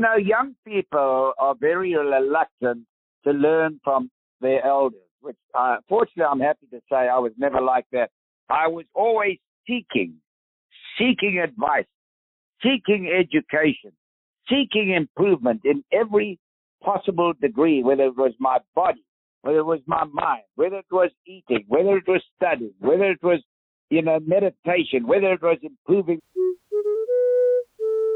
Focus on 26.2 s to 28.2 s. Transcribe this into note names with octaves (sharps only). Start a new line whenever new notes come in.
F#4
G#4
G#4
A4
B4
A4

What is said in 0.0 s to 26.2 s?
know, young people are very reluctant to learn from their elders, which, uh, fortunately, I'm happy to say I was never like that. I was always seeking, seeking advice, seeking education, seeking improvement in every possible degree, whether it was my body, whether it was my mind, whether it was eating, whether it was studying, whether it was, you know, meditation, whether it was improving